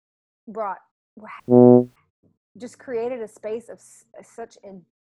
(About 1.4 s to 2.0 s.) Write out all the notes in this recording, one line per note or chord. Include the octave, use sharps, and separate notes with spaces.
B2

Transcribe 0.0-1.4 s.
brought